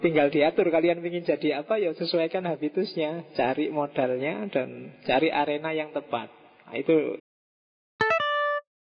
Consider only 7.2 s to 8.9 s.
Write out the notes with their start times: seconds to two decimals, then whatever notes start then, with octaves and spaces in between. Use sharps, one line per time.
8.01 A4
8.10 E5
8.20 D5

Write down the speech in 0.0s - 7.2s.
tinggal diatur kalian ingin jadi apa ya sesuaikan habitusnya, cari modalnya dan cari arena yang tepat. Nah, itu